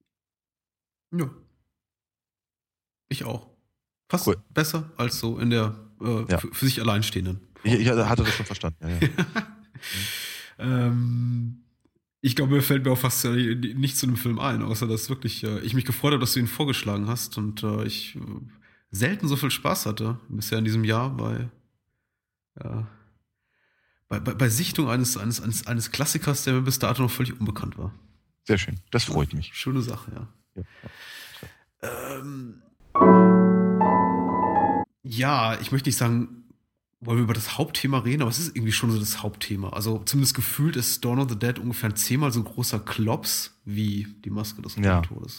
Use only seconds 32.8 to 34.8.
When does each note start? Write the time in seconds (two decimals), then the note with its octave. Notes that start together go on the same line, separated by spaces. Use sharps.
32.95 C#6
33.01 A2 F#3 A3 B5
33.81 A5
33.86 B5
34.28 B5
34.42 A5
34.55 G#5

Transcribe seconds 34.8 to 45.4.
ja ich möchte nicht sagen, wollen wir über das Hauptthema reden, aber es ist irgendwie schon so das Hauptthema. Also zumindest gefühlt ist Dawn of the Dead ungefähr zehnmal so ein großer Klops wie die Maske des ja, Todes.